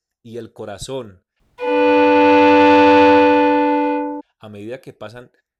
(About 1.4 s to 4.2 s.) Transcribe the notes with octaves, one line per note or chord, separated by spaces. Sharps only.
D4 B4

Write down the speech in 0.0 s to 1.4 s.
Y el corazón,